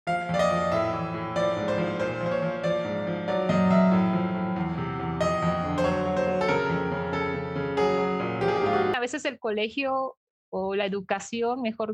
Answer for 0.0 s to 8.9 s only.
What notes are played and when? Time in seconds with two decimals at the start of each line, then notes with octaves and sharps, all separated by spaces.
0.07 F3 F5
0.29 F2 D5
0.39 D#5
0.50 F3
0.72 A2 E5
0.93 E3
1.14 A2
1.36 F3 D5
1.56 G#2
1.68 C5
1.78 F3
1.99 A#2 C5
2.21 F3
2.26 C5
2.31 C#5
2.42 F3
2.63 F3 D5
2.85 G#2
3.07 F3
3.28 F#3 D5
3.49 F#2 D#5
3.70 F#2 E5
3.91 A2
4.13 F3
4.35 A2
4.56 E2
4.78 C3
4.99 E2
5.21 F2 D#5
5.42 F2
5.63 D3
5.78 C5
5.84 F#3 C#5
6.05 F#3
6.17 C5
6.27 F#3
6.41 A4
6.48 C#3 A#4
6.70 F2
6.91 C#3
7.12 C#3 A4
7.34 C#3
7.55 C#3
7.77 F#3 G#4
7.98 F#3
8.20 A#2
8.41 F3 G4
8.48 G#4
8.56 G4
8.62 G#2 F4
8.73 F#4